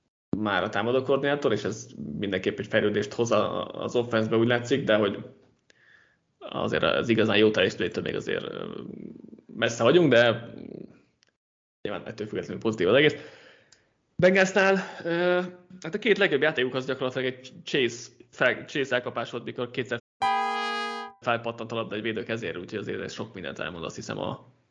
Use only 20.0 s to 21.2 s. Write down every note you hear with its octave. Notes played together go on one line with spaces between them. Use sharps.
A#3 G#4 G5 B5